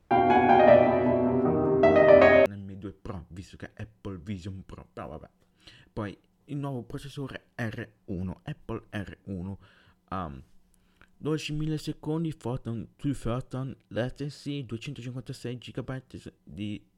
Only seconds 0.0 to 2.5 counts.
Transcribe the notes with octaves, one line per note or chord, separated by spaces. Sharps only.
B2 F5 G5
B2 F#5 G#5
B2 F5 G5
D#5
B2 D5 E5
B2
B2
C3
D#3
C3
D#3 E5
D#5
C3
D5
C3 C#5 D#5